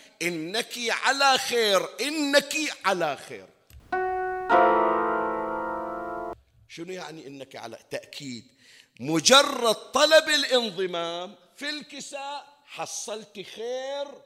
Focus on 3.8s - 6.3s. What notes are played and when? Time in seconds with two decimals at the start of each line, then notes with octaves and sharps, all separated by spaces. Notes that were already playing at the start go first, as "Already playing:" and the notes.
3.92 F#4
4.50 E3 F3 A3 A#4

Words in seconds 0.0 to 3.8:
إنك على خير إنك على خير.